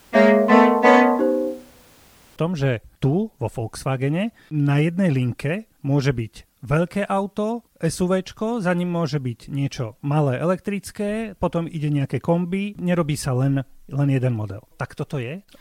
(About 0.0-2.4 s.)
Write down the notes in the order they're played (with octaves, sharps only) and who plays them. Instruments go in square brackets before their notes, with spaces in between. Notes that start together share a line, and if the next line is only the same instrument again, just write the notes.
[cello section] G#3 A#3 [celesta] G#4 C#5 E5
[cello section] A3 B3 [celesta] A#4 D#5 F#5 A5 C6
[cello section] B3 C#4 [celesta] A#4 D#5 F#5 A5 C6
[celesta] D#4 G4 C5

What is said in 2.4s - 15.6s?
tom, že tu vo Volkswagene na jednej linke môže byť veľké auto, SUV, za ním môže byť niečo malé elektrické, potom ide nejaké kombi, nerobí sa len, len jeden model. Tak toto je?